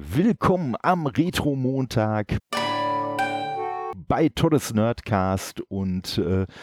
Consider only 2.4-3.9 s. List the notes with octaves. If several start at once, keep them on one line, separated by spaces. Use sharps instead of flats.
A2 D3 D5 G#5 B5
G5
F#4 A4